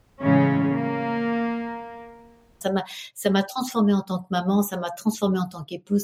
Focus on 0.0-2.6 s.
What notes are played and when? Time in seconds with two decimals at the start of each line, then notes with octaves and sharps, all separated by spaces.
0.22 A2 C#3 E3 G#3 C#4
0.70 A#3